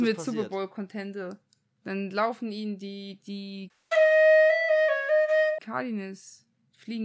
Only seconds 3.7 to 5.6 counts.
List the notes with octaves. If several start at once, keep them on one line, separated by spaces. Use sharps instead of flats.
E5
D#5
E5
D#5
C#5
D#5
D#5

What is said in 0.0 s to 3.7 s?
mit das Super Bowl Contender. Dann laufen ihnen die, die